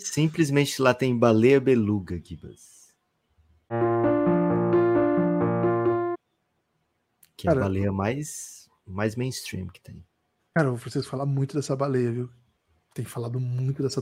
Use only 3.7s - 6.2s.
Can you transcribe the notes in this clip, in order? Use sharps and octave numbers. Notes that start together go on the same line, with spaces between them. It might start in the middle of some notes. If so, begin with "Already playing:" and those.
Already playing: A#2
F4
D4
F3
A#2
F4
D4
F3
A#2
F4
F4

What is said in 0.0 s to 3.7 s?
Simplesmente lá tem baleia beluga. Que